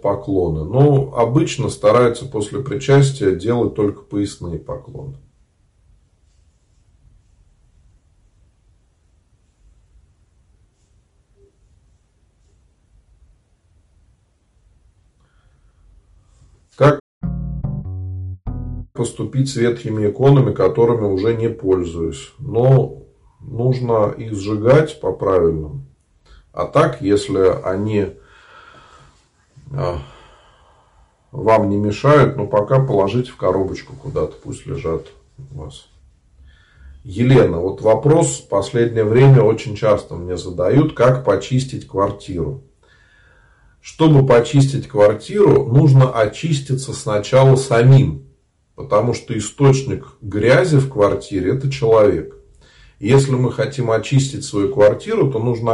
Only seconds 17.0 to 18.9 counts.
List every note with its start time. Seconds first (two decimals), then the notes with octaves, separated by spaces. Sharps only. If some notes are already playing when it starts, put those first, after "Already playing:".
17.23 A#1 C#3 F3
17.63 D1 B2 D3 G3
17.85 F#2
18.47 F1 B2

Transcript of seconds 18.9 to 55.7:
поступить с ветхими иконами, которыми уже не пользуюсь? Но нужно их сжигать по-правильному. А так, если они а, вам не мешают, но пока положите в коробочку куда-то, пусть лежат у вас. Елена, вот вопрос в последнее время очень часто мне задают, как почистить квартиру. Чтобы почистить квартиру, нужно очиститься сначала самим. Потому что источник грязи в квартире– это человек. Если мы хотим очистить свою квартиру, то нужно